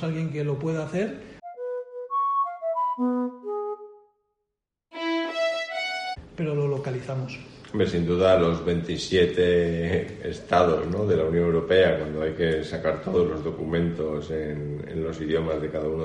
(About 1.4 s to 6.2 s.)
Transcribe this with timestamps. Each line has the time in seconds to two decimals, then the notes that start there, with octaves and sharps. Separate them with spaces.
1.43 F5
1.56 B4
1.92 B4
2.10 C#6
2.45 F5
2.61 E5
2.75 B5
2.97 B3
3.44 G#4
4.95 E4
5.31 E5
5.73 F#5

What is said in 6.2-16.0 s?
pero lo localizamos. Hombre, sin duda los 27 estados ¿no? de la Unión Europea, cuando hay que sacar todos los documentos en, en, los idiomas de cada uno